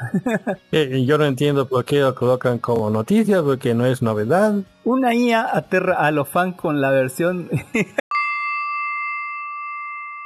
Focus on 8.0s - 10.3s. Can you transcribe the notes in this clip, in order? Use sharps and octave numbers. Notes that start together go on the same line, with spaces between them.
D6 C7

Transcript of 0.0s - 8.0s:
Yo no entiendo por qué lo colocan como noticia, porque no es novedad. Una IA aterra a los fans con la versión